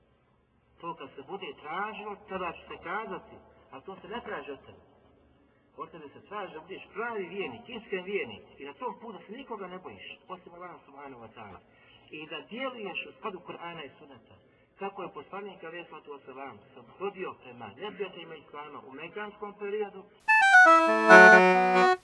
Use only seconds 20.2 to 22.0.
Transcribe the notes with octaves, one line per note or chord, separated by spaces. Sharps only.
A5
G5
F#5
E4 E5
A3
F#3 F#5
F#3
B3
F#4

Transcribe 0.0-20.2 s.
To kad se bude tražilo, tada će se kazati, a to se ne traži od tebe. Od tebe se traži da budeš pravi vijenik, iskren vijenik i na tom putu se nikoga ne bojiš, osim Allah subhanahu wa ta'ala. I da djeluješ u skladu Kur'ana i sunata kako je poslanik Ali sallatu wasalam se obhodio prema neprijateljima islama u meganskom periodu,